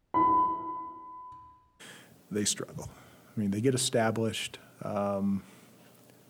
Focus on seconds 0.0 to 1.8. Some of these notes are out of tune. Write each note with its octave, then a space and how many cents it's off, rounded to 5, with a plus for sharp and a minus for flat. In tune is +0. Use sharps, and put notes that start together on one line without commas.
B5 +25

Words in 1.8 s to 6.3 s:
they struggle. I mean, they get established, um,